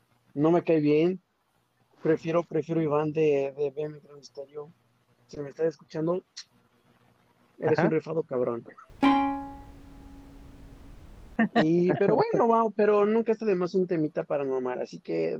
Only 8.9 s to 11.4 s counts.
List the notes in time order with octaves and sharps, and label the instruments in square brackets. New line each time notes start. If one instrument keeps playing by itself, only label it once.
[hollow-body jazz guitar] C#4 G5 C6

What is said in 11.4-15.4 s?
Y, pero bueno, wow, pero nunca está de más un temita para mamar, así que